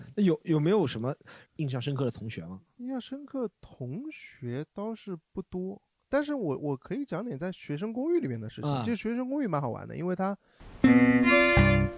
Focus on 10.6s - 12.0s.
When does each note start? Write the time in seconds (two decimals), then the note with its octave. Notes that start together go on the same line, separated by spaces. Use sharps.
10.84 B2 C4
11.25 F4 D5
11.56 C2 G2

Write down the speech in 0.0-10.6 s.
那有有没有什么印象深刻的同学吗？印象深刻同学倒是不多，但是我我可以讲点在学生公寓里面的事情。这学生公寓蛮好玩的，因为它